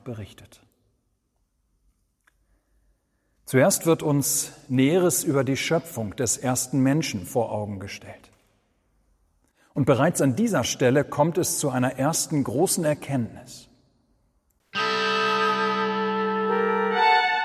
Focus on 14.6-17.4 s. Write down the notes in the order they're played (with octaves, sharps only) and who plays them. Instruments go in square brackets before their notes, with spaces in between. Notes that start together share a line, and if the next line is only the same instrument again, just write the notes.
[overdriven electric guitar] G3 E4 [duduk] A4 [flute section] D#6 G6
[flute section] G4 A#4
[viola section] F#5 A5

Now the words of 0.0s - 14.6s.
berichtet. Zuerst wird uns Näheres über die Schöpfung des ersten Menschen vor Augen gestellt. Und bereits an dieser Stelle kommt es zu einer ersten großen Erkenntnis.